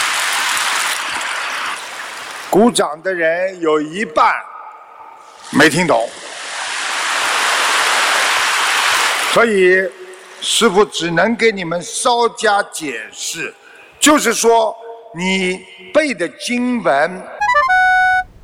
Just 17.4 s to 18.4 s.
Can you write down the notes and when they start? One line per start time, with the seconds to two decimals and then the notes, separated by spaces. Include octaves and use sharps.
17.41 G#5
17.48 B5
17.55 D5
17.62 C6
17.69 F#5